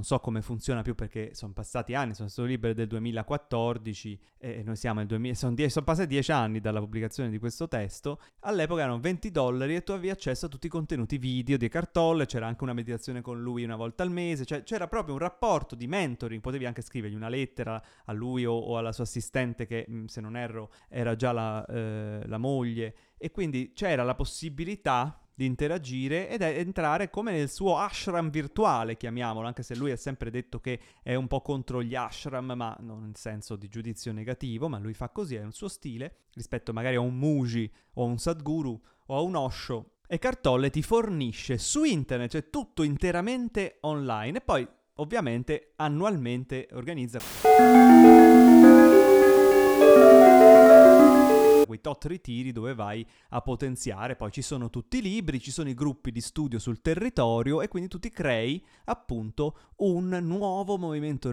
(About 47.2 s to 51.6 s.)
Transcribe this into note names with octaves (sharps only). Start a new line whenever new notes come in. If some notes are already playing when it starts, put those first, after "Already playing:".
A4 F#5
B3
B3 G5
E4
A4 F#5
B3
B3
E4
D4 C5
D4
G4
G4
D4
D4
G4
G4
A4 D5
C4
E5
C4
F#4 F#5
A4 E5
C4
E5
C4 D5
F#4
D4
D4
A4
A4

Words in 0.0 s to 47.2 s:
so come funziona più perché sono passati anni, sono stato libero del 2014 e noi siamo nel 2000, sono, die- sono passati 10 anni dalla pubblicazione di questo testo, all'epoca erano 20 dollari e tu avevi accesso a tutti i contenuti video di Cartolle, c'era anche una meditazione con lui una volta al mese, cioè c'era proprio un rapporto di mentoring, potevi anche scrivergli una lettera a lui o, o alla sua assistente che se non erro era già la, eh, la moglie e quindi c'era la possibilità di interagire ed entrare come nel suo ashram virtuale, chiamiamolo, anche se lui ha sempre detto che è un po' contro gli ashram, ma non in senso di giudizio negativo, ma lui fa così, è un suo stile, rispetto magari a un Muji o a un Sadhguru o a un Osho. E Cartolle ti fornisce su internet, cioè tutto interamente online, e poi ovviamente annualmente organizza